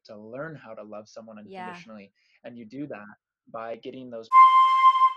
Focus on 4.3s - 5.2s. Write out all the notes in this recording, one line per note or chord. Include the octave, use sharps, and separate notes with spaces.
C6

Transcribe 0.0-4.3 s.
to learn how to love someone unconditionally. Yeah. And you do that by getting those